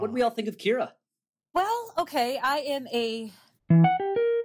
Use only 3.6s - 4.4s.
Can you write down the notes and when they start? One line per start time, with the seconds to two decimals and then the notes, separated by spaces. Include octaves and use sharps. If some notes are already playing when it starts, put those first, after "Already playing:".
3.70 E3
3.84 F#5
4.00 G4
4.16 A#4